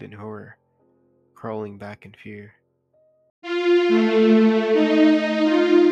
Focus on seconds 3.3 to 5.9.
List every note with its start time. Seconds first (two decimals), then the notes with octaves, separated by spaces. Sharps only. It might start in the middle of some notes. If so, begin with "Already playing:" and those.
3.42 F4
3.88 A3
4.73 D#4
5.43 F4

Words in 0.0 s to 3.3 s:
in horror, crawling back in fear.